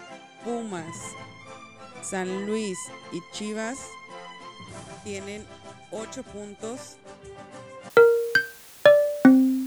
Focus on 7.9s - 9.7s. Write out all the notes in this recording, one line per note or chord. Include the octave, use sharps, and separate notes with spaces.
A#4
G6
D5
C4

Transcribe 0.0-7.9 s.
Pumas, San Luis y Chivas tienen 8 puntos.